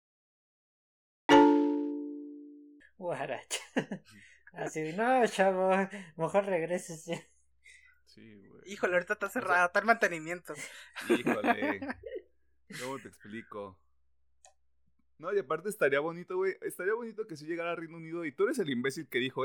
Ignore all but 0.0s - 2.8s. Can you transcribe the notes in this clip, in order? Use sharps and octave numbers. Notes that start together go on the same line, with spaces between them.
D4 F4 A4 C#5 A5 A#5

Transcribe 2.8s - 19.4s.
Guaracha. Así, no, chavo, mejor regreses ya. Sí, güey. Híjole, ahorita está cerrado, está el mantenimiento. Híjole. ¿Cómo te explico? No, y aparte estaría bonito, güey. Estaría bonito que si llegara a Reino Unido y tú eres el imbécil que dijo